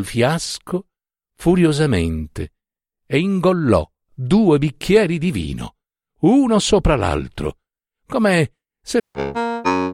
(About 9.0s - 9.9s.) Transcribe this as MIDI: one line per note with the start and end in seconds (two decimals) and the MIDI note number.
9.17 9.30 37
9.35 9.59 58
9.65 9.87 42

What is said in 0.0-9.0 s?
fiasco furiosamente e ingollò due bicchieri di vino, uno sopra l'altro, come se